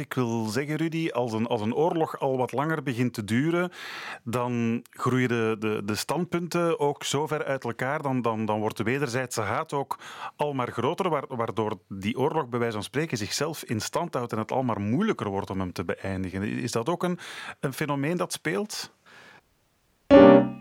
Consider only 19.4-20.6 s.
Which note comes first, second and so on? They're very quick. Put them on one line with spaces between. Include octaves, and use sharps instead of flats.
C#4 D4 G3 A#3 C3